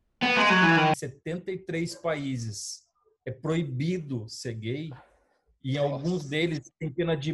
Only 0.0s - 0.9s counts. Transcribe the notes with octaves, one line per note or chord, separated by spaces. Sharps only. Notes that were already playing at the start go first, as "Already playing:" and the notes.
B3
G#3
F#3
E3
D#3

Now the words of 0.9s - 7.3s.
73 países é proibido ser gay e em alguns deles tem pena de